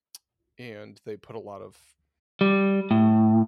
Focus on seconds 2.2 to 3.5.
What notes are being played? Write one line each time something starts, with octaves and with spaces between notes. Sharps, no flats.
G3
A2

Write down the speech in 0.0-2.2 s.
and they put a lot of